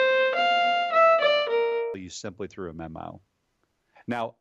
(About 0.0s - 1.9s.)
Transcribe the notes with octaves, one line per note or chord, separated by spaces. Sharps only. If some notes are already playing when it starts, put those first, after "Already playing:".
Already playing: C5
F5
E5
D5
A#4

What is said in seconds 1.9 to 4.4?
you simply through a memo. Now,